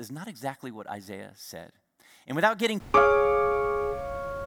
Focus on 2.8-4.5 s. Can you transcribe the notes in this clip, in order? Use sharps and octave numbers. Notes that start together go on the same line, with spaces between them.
G#4 C#5 F5 D6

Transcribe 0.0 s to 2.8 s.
is not exactly what Isaiah said. And without getting